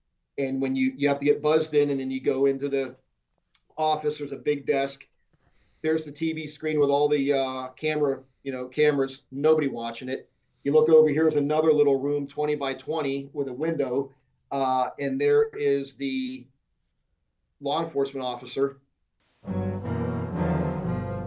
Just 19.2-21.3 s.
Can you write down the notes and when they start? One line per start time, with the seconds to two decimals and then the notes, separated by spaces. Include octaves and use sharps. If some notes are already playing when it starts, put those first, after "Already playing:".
19.44 G1 G2 F#3
19.82 F#2 B2 E3 A#3
20.33 E2 D3 D#3 F3 F#3
20.81 G1 B2 F3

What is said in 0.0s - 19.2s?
And when you you have to get buzzed in, and then you go into the office, there's a big desk. There's the TV screen with all the uh, camera, you know, cameras. Nobody watching it. You look over here's another little room, 20 by 20, with a window, uh, and there is the law enforcement officer